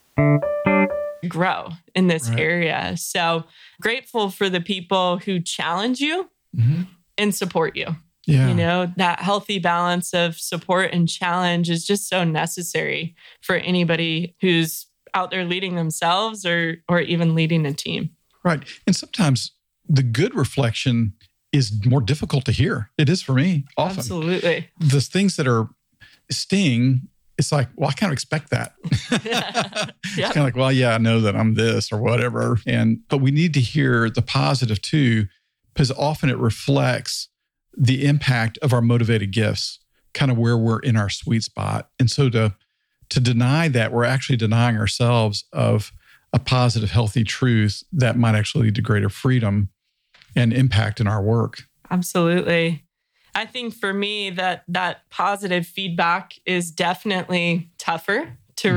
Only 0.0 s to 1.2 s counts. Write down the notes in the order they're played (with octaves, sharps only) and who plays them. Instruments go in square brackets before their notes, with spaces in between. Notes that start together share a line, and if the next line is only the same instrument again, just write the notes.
[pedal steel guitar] D3 [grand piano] E5
[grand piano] D5
[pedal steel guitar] G3 D4 [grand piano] C#5
[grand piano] D5